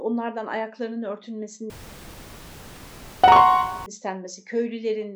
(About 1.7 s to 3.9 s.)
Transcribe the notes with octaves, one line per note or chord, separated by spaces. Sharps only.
F#5 A#5 C6 C#6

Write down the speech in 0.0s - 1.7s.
onlardan ayaklarının örtülmesinin